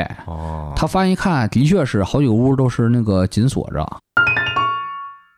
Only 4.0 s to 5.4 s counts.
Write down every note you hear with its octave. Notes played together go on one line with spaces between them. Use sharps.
F6
D#7
A6
F7
C#6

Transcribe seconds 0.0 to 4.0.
哦，他发现一看，的确是好几个屋都是那个紧锁着